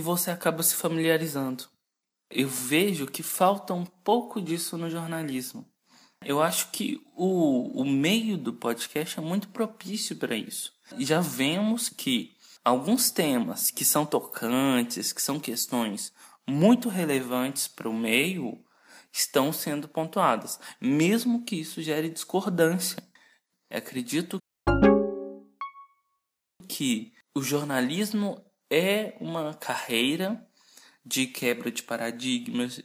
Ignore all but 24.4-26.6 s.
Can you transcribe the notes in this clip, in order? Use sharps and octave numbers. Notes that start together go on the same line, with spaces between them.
G#1 C#4 D4 F4 F6
G#3 C#4 G4 G#4 C#5
C#6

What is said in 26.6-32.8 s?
que o jornalismo é uma carreira de quebra de paradigmas,